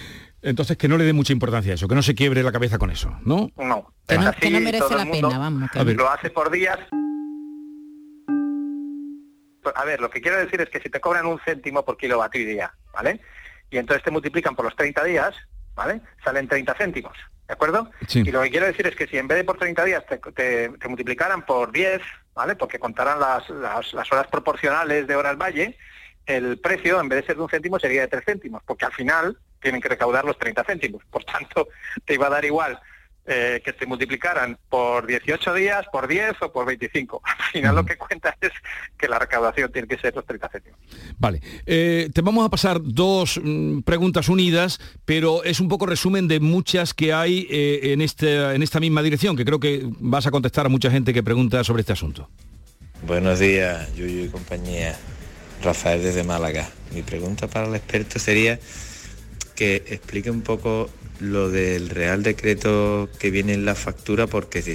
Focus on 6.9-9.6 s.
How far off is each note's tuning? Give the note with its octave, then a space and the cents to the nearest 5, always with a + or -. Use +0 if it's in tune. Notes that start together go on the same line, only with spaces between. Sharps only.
D4 +25
D4 -30